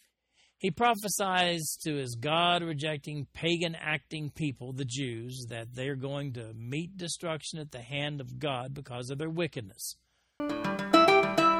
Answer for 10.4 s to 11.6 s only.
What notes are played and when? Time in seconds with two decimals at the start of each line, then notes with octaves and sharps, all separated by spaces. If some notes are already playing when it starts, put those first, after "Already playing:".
Already playing: D4 D5
10.49 A2
10.64 G3
10.79 G3
10.93 A2 E4 E5
11.08 A2 G4 G5
11.23 G3
11.37 G3 E4 E5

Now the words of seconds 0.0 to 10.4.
He prophesies to his God rejecting, pagan acting people, the Jews, that they're going to meet destruction at the hand of God because of their wickedness.